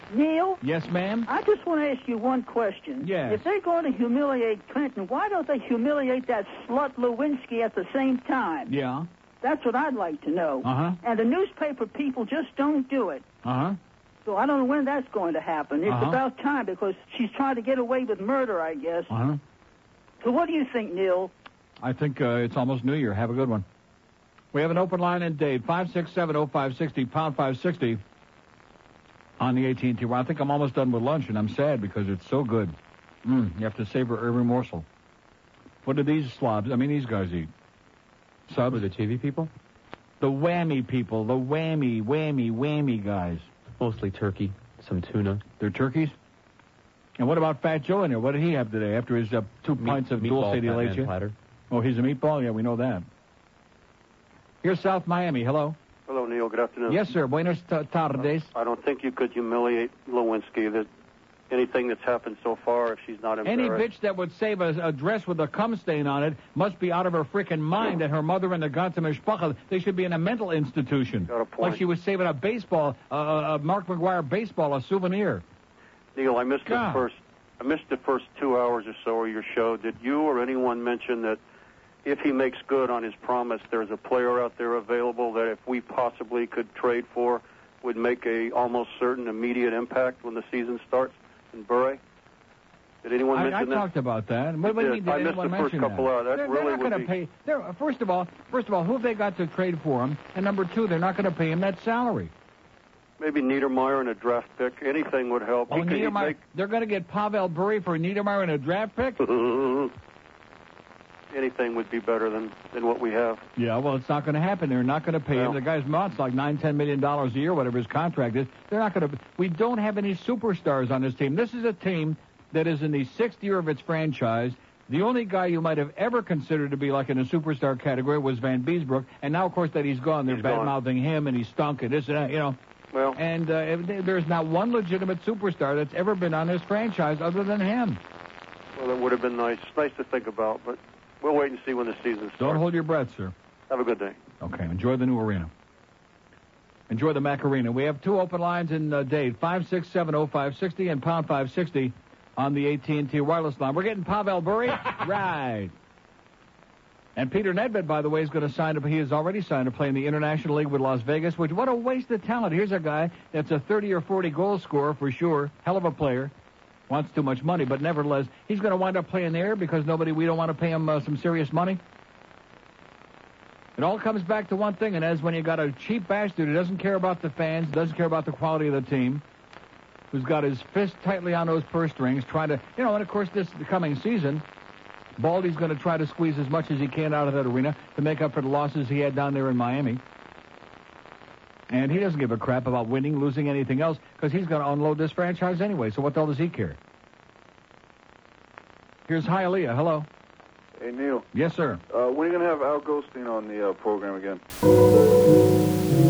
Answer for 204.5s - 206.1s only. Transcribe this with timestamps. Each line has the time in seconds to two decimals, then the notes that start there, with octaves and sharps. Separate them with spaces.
204.62 G#2 D#3 F#3 B4
204.78 B4
204.94 A4
205.09 B4
205.25 G#2 D#3 F#3
205.90 C#3 E3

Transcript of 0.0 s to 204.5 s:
Neil? Yes, ma'am. I just want to ask you one question. Yes. If they're going to humiliate Clinton, why don't they humiliate that slut Lewinsky at the same time? Yeah. That's what I'd like to know. Uh-huh. And the newspaper people just don't do it. Uh-huh. So I don't know when that's going to happen. It's Uh-huh. about time because she's trying to get away with murder, I guess. Uh-huh. So what do you think, Neil? I think uh, it's almost New Year. Have a good one. We have an open line in Dade, 5670560, pound 560 on the AT&T. Well, I think I'm almost done with lunch, and I'm sad because it's so good. Mm, you have to savor every morsel. What do these slobs, I mean, these guys eat? Subs? the TV people? The whammy people, the whammy, whammy, whammy guys. Mostly turkey, some tuna. They're turkeys? And what about Fat Joe in there? What did he have today after his uh, two Meat- pints of meatball dulce de Fat Man leche? platter. Oh, he's a meatball? Yeah, we know that. Here's South Miami. Hello. Hello, Neil. Good afternoon. Yes, sir. Buenos ta- tardes. I don't think you could humiliate Lewinsky. That anything that's happened so far, if she's not in. Any bitch that would save a, a dress with a cum stain on it must be out of her freaking mind that her mother and the Ganze Mishpacha, they should be in a mental institution. Got a point. Like she was saving a baseball, uh, a Mark McGwire baseball, a souvenir. Neil, I missed God. the first. I missed the first two hours or so of your show. Did you or anyone mention that if he makes good on his promise, there's a player out there available that if we possibly could trade for, would make a almost certain immediate impact when the season starts in Bure? Did anyone I, mention I that? talked about that. What, what do you did. mean, did I missed the first couple that? hours. That they're, really they're not would going be- to pay. They're, first of all, first of all, who have they got to trade for him? And number two, they're not going to pay him that salary. Maybe Niedermayer and a draft pick. Anything would help. Oh, He could- he'd they're going to get Pavel Bure for Niedermayer and a draft pick? anything would be better than, than what we have. Yeah, well, it's not going to happen. They're not going to pay him. The guy's month's like nine, ten million dollars a year, whatever his contract is. They're not going to. We don't have any superstars on this team. This is a team that is in the sixth year of its franchise. The only guy you might have ever considered to be like in a superstar category was Vanbiesbrouck, and now, of course, that he's gone, they're bad mouthing him, and he stunk, and this and that, you know. Well, and uh, there's not one legitimate superstar that's ever been on this franchise other than him. Well, it would have been nice. Nice to think about, but we'll wait and see when the season starts. Don't hold your breath, sir. Have a good day. Okay, enjoy the new arena. Enjoy the Mac Arena. We have two open lines in uh, Dade, 5670560 and pound 560 on the AT&T wireless line. We're getting Pavel Bure. right. And Peter Nedved, by the way, is going to sign up. He has already signed to play in the International League with Las Vegas, which, what a waste of talent. Here's a guy that's a 30 or 40 goal scorer for sure. Hell of a player. Wants too much money, but nevertheless, he's going to wind up playing there because nobody, we don't want to pay him uh, some serious money. It all comes back to one thing, and that is when you got a cheap bastard who doesn't care about the fans, doesn't care about the quality of the team, who's got his fist tightly on those purse strings, trying to, you know, and of course this coming season, Baldy's going to try to squeeze as much as he can out of that arena to make up for the losses he had down there in Miami. And he doesn't give a crap about winning, losing, anything else, because he's going to unload this franchise anyway. So what the hell does he care? Here's Hialeah. Hello. Hey, Neil. Yes, sir. Uh, when are you going to have Al Goldstein on the uh, program again?